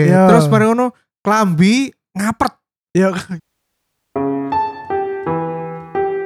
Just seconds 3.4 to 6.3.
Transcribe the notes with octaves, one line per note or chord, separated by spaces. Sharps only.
C#3
A5
G4
E3
G4